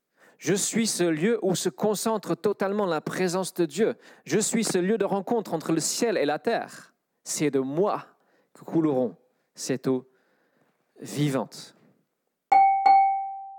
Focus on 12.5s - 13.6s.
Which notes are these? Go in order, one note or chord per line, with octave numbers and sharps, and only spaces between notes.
G5
G5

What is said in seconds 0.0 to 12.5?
Je suis ce lieu où se concentre totalement la présence de Dieu. Je suis ce lieu de rencontre entre le ciel et la terre. C'est de moi que couleront cette eau vivante.